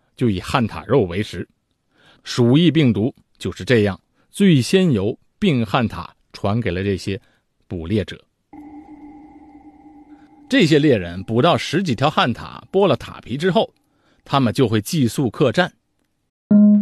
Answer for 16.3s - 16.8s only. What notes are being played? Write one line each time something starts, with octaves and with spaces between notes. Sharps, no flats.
G#3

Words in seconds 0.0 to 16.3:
就以旱獭肉为食。鼠疫病毒就是这样，最先由病旱獭传给了这些捕猎者。这些猎人捕到十几条旱獭，剥了獭皮之后，他们就会寄宿客栈。